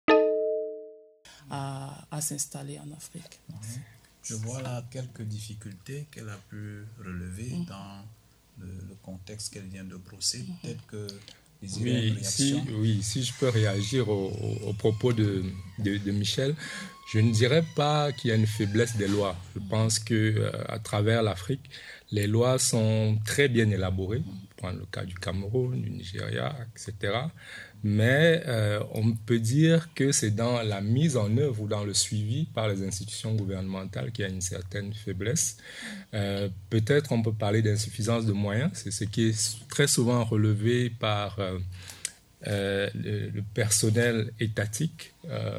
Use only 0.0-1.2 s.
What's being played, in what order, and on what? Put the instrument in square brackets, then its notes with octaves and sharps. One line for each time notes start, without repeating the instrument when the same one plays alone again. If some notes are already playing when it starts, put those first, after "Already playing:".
[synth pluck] D#4 A4 D#5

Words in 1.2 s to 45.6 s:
à, s'installer en Afrique. Je vois là quelques difficultés qu'elle a pu relever mm. dans le, contexte qu'elle vient de brosser. Mm-hmm. Peut-être que oui, si, oui, si je peux réagir au, propos de, de, Michel, je ne dirais pas qu'il y a une faiblesse des lois. Je pense que euh, à travers l'Afrique, les lois sont très bien élaborées. Prendre le cas du Cameroun, du Nigeria, etc. Mais euh, on peut dire que c'est dans la mise en œuvre ou dans le suivi par les institutions gouvernementales qu'il y a une certaine faiblesse. Euh, peut-être on peut parler d'insuffisance de moyens. C'est ce qui est très souvent relevé par le, le, personnel étatique